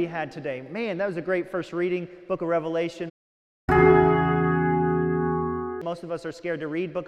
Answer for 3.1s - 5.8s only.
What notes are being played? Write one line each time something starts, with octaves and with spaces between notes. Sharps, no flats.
E2 C#3 F#4 G#4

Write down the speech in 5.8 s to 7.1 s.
Most of us are scared to read Book